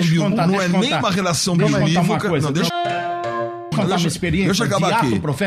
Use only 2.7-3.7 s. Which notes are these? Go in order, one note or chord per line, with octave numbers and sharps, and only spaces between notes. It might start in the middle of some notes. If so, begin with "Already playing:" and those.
Already playing: F4
G#3
F3
A#2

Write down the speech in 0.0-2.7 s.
Deixa eu bio- contar, Não é nem uma relação Não, deixa